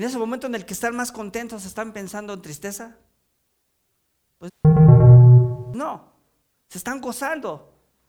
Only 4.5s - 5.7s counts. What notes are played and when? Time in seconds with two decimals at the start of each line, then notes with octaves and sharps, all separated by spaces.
4.65 D#3
4.76 D#3
4.88 B2
5.00 B2